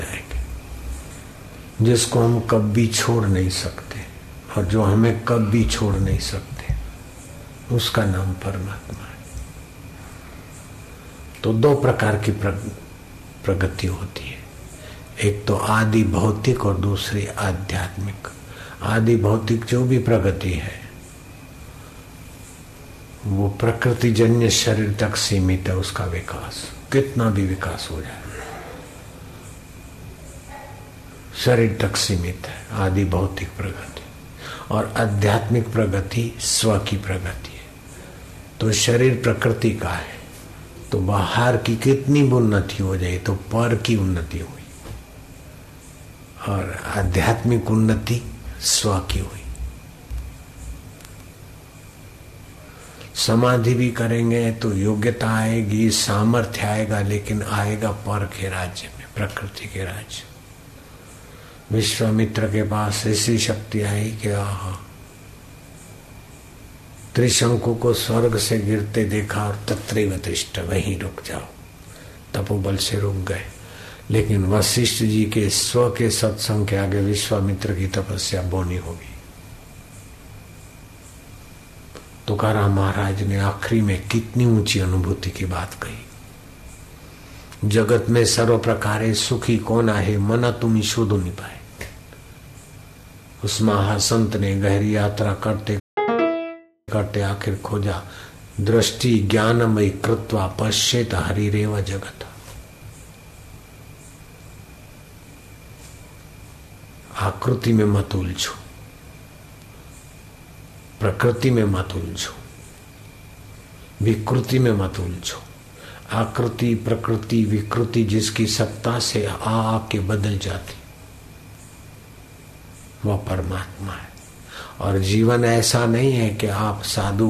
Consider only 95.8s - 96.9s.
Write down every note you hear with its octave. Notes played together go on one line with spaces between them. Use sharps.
G#4
A#3
E4